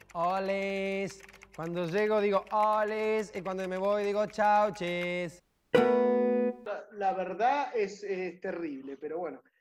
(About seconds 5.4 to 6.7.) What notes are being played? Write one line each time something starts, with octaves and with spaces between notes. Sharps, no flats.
A3 B3 D4 F#4 A#4 B4